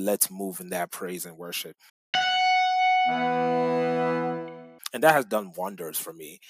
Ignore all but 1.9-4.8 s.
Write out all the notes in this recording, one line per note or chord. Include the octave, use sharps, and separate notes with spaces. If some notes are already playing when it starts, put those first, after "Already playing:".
F#5
E3 B3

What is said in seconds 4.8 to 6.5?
And that has done wonders for me.